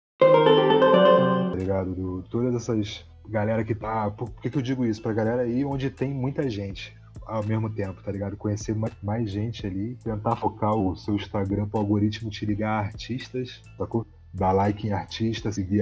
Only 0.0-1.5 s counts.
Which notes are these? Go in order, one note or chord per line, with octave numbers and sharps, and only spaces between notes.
D#3 C5
A#4
C4 A4
G4
G2 A4
C5
F#3 D5
C5
C3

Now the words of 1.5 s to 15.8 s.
ligado? Do, todas essas galera que tá. Por, que, que eu digo isso? Pra galera aí onde tem muita gente ao mesmo tempo, tá ligado? Conhecer mais, mais gente ali, tentar focar o seu Instagram pro algoritmo te ligar a artistas, sacou? Dar like em artista, seguir